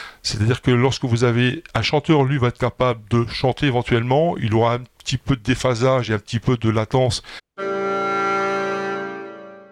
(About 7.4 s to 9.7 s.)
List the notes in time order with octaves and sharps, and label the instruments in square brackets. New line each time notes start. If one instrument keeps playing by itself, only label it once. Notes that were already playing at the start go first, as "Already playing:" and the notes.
[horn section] A2 C#3 G3